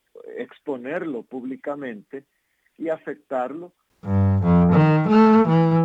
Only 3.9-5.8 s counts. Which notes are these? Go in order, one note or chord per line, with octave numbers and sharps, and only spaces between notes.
G2
F2
D#3
A3
E3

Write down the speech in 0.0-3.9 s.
exponerlo públicamente y afectarlo